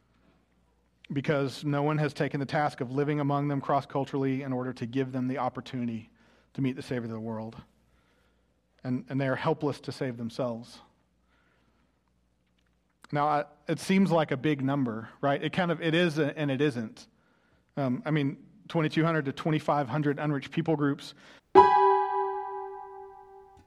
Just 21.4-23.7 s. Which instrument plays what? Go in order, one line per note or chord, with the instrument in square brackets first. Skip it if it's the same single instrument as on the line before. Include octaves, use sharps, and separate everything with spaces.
[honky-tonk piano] G4 G#5 B5